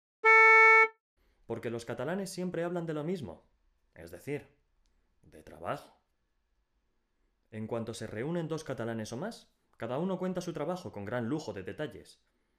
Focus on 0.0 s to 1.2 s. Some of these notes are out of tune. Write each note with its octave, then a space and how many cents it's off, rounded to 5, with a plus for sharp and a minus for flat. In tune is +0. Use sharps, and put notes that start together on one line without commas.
A4 +20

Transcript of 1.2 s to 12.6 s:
porque los catalanes siempre hablan de lo mismo, es decir, de trabajo. En cuanto se reúnen dos catalanes o más, cada uno cuenta su trabajo con gran lujo de detalles,